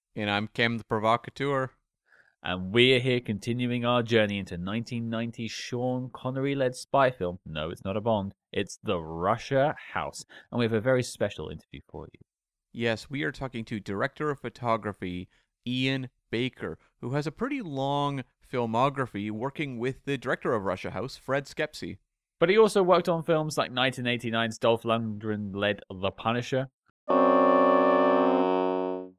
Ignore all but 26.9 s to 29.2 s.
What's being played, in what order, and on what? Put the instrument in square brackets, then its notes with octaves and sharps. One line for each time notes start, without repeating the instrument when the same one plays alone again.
[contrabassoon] F#2 [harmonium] C4 [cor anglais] C#5 [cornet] D5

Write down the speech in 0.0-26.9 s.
And I'm Cam the Provocateur. and we're here continuing our journey into 1990's Sean Connery led spy film. No, it's not a Bond, it's The Russia House. And we have a very special interview for you. Yes, we are talking to director of photography Ian Baker, who has a pretty long filmography working with the director of Russia House, Fred Schepisi. But he also worked on films like 1989's Dolph Lundgren led The Punisher,